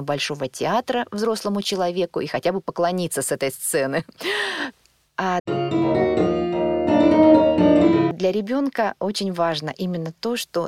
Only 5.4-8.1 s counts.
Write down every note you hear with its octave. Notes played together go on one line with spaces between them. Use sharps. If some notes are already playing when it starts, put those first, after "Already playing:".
C#3 F4
E4
D#2
F#4
F3 F4
D#2
D#2 D4
E4
D#4
D#2
C#4
F3 D4
F4
E4
C#3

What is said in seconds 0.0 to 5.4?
Большого театра взрослому человеку и хотя бы поклониться с этой сцены. А